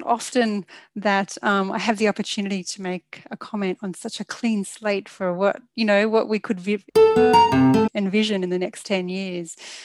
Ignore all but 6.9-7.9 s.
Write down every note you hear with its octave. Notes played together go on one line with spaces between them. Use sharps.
A4
B3
A#5
C3
A3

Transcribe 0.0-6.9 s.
often that um, I have the opportunity to make a comment on such a clean slate for what you know what we could vi-